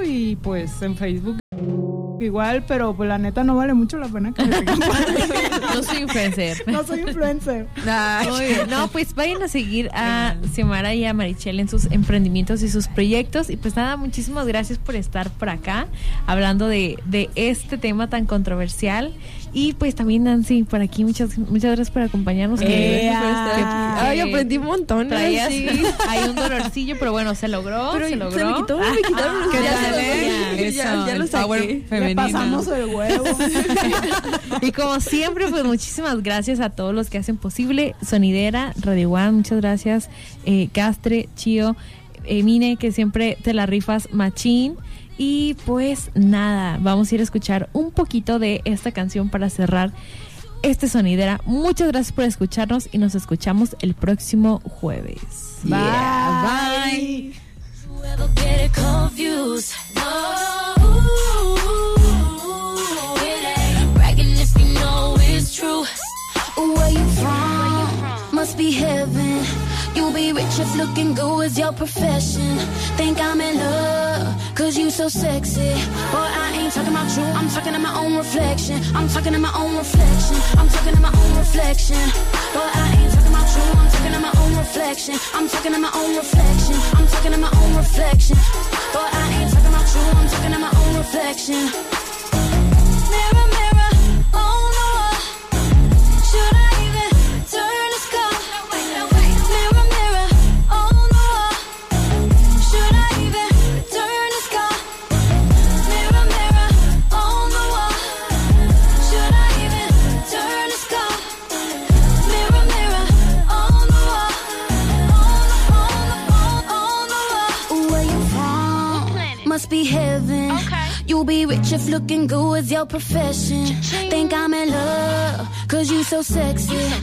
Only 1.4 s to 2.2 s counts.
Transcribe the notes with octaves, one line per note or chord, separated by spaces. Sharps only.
F#3
F3
C#3
F#3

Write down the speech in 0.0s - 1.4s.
y pues en Facebook